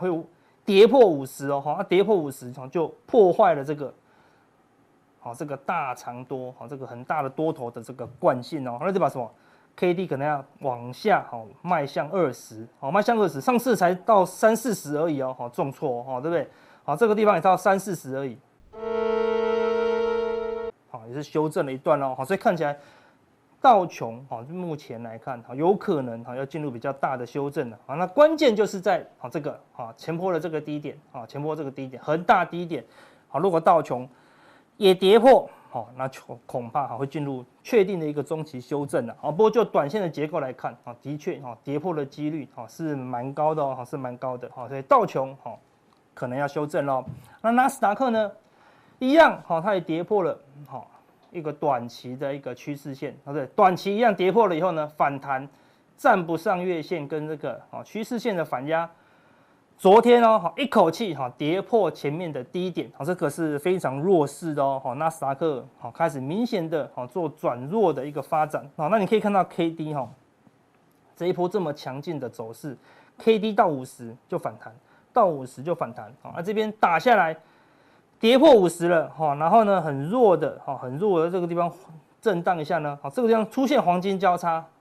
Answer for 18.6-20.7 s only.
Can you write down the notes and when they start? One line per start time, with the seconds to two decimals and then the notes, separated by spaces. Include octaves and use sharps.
18.79 A3 A#4